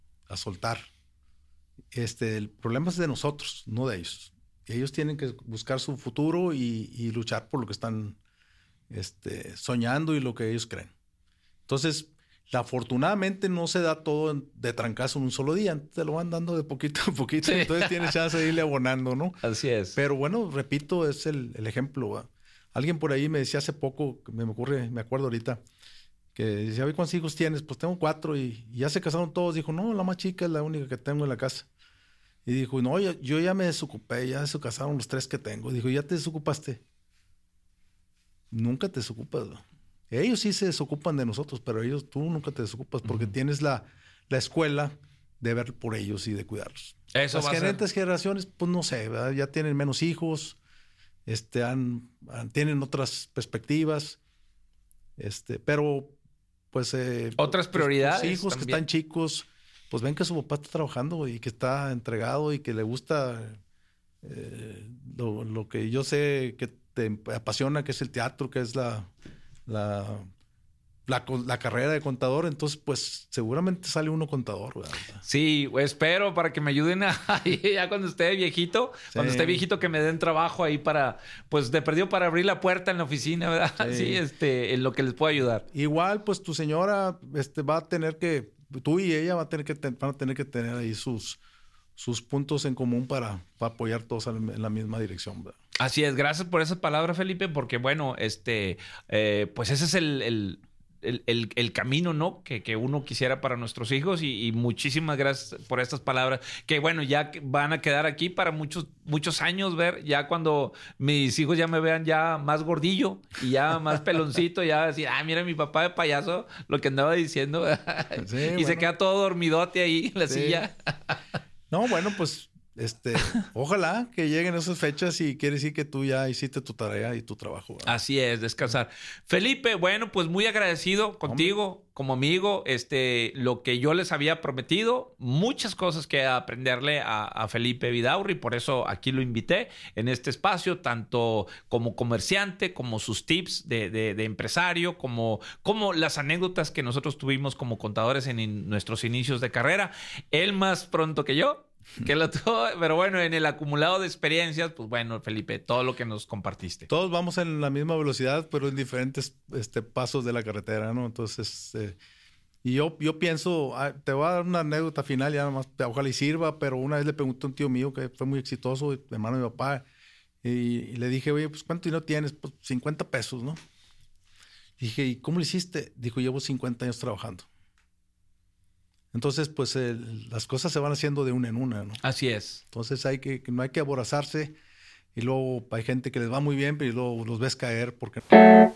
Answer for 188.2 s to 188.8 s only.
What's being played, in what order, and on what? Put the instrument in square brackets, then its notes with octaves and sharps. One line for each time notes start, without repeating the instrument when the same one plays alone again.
[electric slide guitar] F#3 A3